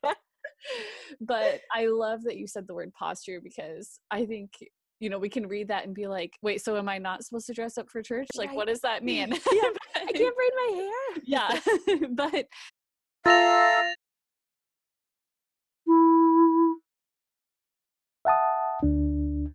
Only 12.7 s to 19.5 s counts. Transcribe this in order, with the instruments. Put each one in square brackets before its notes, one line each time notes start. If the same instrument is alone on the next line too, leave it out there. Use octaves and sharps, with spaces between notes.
[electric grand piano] F4 [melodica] A4 E5 A#5 [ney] F5 [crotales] A6 A#6 F7
[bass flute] E4
[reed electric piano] E5 F#5 A5 D#6
D2 D4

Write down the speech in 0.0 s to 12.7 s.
but I love that you said the word posture because I think you know we can read that and be like wait so am i not supposed to dress up for church like what does that mean yeah, i can't braid my hair yeah but